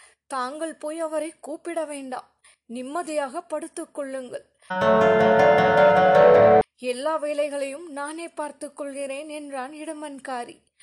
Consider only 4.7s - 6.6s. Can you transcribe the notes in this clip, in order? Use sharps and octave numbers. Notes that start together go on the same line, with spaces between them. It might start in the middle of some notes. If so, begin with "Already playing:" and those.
Already playing: F#3
A3 C#5
F4
F#3 C#5 F5
F4 D5 F#5
F#3 C#5 F5
F4 D5 F#5
F#5
F#3 C#5 F5
A3 B4 D5
A2 D5 F#5